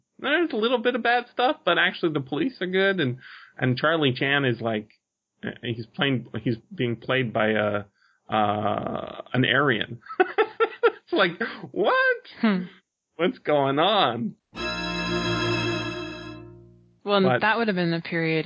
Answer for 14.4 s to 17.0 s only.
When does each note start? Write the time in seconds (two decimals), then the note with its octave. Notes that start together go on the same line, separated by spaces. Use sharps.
14.55 A#1 F3 D#4 F4 E6 G#6